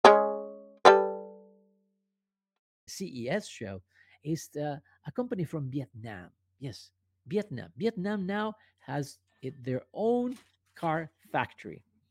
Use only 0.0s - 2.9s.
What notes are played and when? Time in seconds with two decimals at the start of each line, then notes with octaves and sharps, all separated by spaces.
0.05 G#3 C#4 G#4
0.85 G3 A4 B4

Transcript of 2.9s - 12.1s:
CES show, is the, a company from Vietnam. Yes, Vietnam. Vietnam now has it, their own car factory.